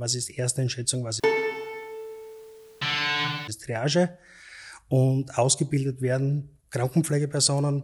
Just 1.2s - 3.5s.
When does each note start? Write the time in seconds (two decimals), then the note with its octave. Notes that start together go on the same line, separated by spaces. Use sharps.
1.24 A4
2.82 D3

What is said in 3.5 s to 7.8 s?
ist Triage. Und ausgebildet werden Krankenpflegepersonen